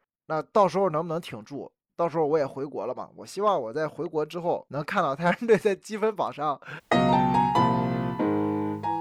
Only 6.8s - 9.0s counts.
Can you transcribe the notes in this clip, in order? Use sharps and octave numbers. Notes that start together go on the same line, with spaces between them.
C#2 B2 F#3 D#5 F5
A#5
G5 A5
G#5 A#5
C2 A#2 F3 A5 B5
G#2 D#3 G#3
E3 G#5 A#5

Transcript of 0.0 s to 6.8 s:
那到时候能不能挺住？到时候我也回国了嘛，我希望我在回国之后能看到泰山队在积分榜上